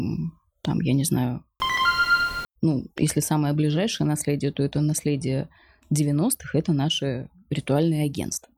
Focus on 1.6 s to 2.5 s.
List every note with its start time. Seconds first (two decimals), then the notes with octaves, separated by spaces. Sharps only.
1.62 C6
1.70 B6
1.77 C6
1.85 F6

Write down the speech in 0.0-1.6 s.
там, я не знаю,